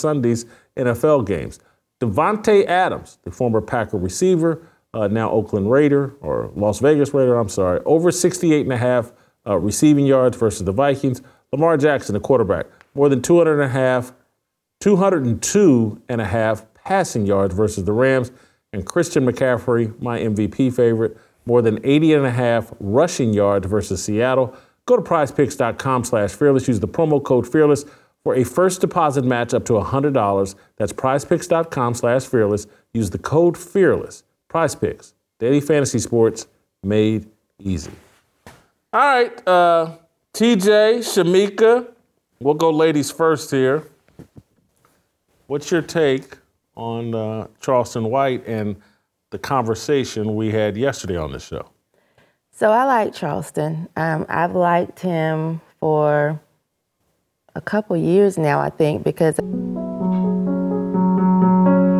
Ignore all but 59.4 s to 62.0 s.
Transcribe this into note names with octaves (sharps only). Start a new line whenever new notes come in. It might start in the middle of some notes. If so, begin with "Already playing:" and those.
Already playing: F#3 G#4
B3
E4
F#3
G#4
C#4
G#4
F#3
F#3
F#3
C#4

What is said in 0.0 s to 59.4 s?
Sunday's NFL games. Davante Adams, the former Packer receiver, uh, now Oakland Raider or Las Vegas Raider, I'm sorry, over 68 and a half uh, receiving yards versus the Vikings. Lamar Jackson, the quarterback, more than 200 and a half, 202 and a half passing yards versus the Rams. And Christian McCaffrey, my MVP favorite, more than 80 and a half rushing yards versus Seattle. Go to prizepicks.com slash fearless. Use the promo code fearless for a first deposit match up to $100. That's prizepicks.com slash fearless. Use the code fearless. Prize Picks, daily fantasy sports made easy. All right, uh, TJ, Shemeka, we'll go ladies first here. What's your take on uh, Charleston White and the conversation we had yesterday on the show? So I like Charleston. Um, I've liked him for a couple years now, I think, because